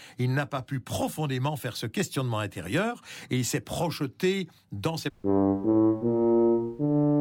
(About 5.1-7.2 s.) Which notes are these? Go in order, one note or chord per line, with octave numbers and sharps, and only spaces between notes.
G2
A2
A#2
D3